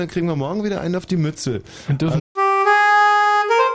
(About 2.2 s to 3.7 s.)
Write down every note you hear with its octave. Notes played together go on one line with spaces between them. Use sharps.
G4
G#4
A#4
C5